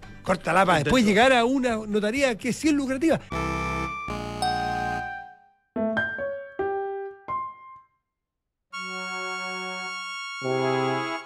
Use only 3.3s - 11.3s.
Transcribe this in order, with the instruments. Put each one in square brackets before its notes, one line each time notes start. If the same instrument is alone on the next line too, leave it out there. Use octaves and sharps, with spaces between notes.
[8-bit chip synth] C2 E3 A4 [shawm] D6
[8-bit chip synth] A#1 G#3
[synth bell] F#5 [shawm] G5
[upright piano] A3
G6
C#5
G4
C6
[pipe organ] F#3 [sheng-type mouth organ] C#6 F6
[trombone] C3 [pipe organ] E4 G#4